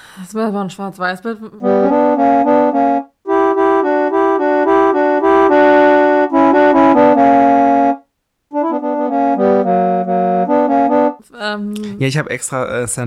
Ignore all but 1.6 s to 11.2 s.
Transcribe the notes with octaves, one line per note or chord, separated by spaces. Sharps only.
G3 B3
C#4
B3 D4
A#3 C#4
B3 D4
A#3 C#4
E4 G4
E4 G4
D4 F#4
E4 G4
D4 F#4
E4 G4
D4 F#4
E4 G4
D4 F#4
C#4 E4
D4 F#4
C#4 E4
B3 D4
A#3 C#4
D4
E4
B3 D4
B3 D4
B3
A#3 C#4
G3 B3
F#3 A#3
F#3 A#3
B3 D4
A#3 C#4
B3 D4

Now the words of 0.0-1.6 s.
Das war aber ein Schwarz-Weiß-Bild.